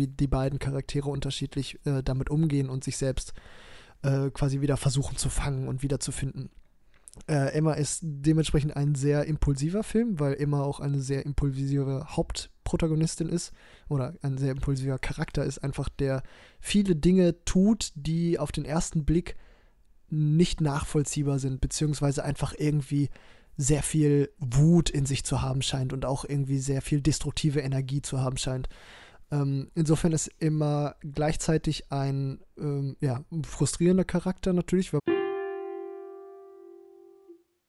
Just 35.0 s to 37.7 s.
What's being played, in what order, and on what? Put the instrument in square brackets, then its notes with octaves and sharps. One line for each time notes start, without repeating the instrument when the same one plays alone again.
[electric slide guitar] F4 G4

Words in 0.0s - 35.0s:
wie die beiden Charaktere unterschiedlich äh, damit umgehen und sich selbst äh, quasi wieder versuchen zu fangen und wiederzufinden. Äh, Emma ist dementsprechend ein sehr impulsiver Film, weil Emma auch eine sehr impulsive Hauptprotagonistin ist oder ein sehr impulsiver Charakter ist, einfach der viele Dinge tut, die auf den ersten Blick nicht nachvollziehbar sind, beziehungsweise einfach irgendwie sehr viel Wut in sich zu haben scheint und auch irgendwie sehr viel destruktive Energie zu haben scheint. Ähm, insofern ist immer gleichzeitig ein ähm, ja, frustrierender Charakter natürlich, weil